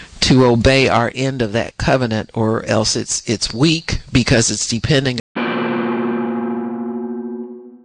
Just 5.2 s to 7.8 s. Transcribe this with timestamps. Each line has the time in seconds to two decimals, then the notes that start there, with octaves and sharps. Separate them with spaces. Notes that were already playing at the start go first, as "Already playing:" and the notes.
5.36 A#3 B3 F4 F#4 C5 D5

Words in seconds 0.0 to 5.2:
to obey our end of that covenant or else it's it's weak because it's depending